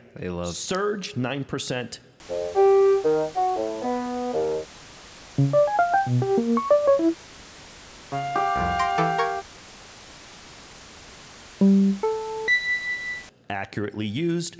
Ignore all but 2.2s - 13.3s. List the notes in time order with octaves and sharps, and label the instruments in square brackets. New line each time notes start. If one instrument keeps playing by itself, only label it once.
[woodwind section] F2
G4
D#3
F#4
A2
B3
D#2
[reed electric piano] C#3
D5
G#5
F5
G5
B2
G4
A#3
C#6
D5
C#5
E4
[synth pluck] C#3 [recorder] F5
[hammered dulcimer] G4
[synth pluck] C2 F2
C6 A#6 D7
E3 A4 D6
A#4 C#6 G#6
[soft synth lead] G3
A4
B6